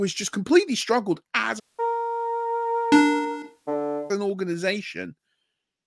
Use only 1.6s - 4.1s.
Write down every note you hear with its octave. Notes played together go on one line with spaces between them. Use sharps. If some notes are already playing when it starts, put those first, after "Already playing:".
A#4
D4
D3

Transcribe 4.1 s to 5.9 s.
an organization.